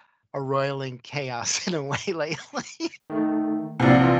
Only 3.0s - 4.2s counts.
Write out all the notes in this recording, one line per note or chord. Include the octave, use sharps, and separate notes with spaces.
D#3 A3
A#1 C3 D5 F5 F#5
E3 F4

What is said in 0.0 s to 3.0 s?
a roiling chaos in a way lately.